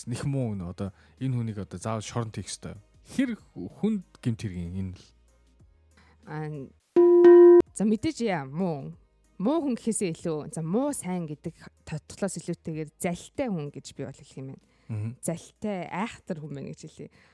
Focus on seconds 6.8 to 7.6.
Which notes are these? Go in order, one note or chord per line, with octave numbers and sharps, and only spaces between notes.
F4
F4